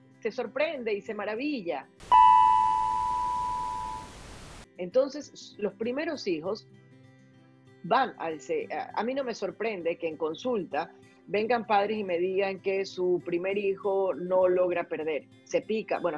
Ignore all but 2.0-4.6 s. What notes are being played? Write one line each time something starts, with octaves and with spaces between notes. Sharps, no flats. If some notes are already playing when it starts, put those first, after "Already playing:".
A5 B5